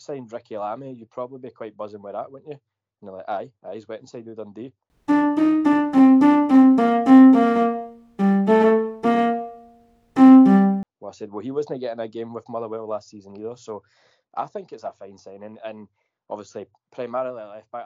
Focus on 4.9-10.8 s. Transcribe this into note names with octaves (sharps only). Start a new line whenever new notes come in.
D4
D#4
D4
C4
D4
C4
A#3
C4
A#3
G3
A3
A#3
C4
G3